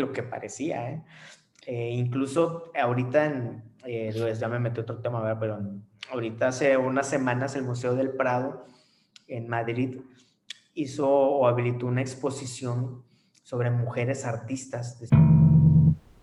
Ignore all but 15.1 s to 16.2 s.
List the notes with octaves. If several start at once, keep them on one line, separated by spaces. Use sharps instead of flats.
F1 D#3 E3 A3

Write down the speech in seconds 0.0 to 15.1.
lo que parecía, ¿eh? Eh, incluso ahorita, eh, ya me metí otro tema, ¿verdad? pero ahorita hace unas semanas el Museo del Prado en Madrid hizo o habilitó una exposición sobre mujeres artistas,